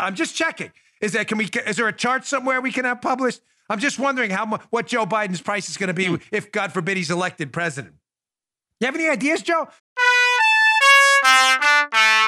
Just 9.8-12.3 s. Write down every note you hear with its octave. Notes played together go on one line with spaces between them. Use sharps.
B4
A5
C#5
C4
D4
A3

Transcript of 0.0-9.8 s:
I'm just checking. Is that can we is there a chart somewhere we can have published? I'm just wondering how much what Joe Biden's price is going to be mm. if God forbid he's elected president. You have any ideas, Joe?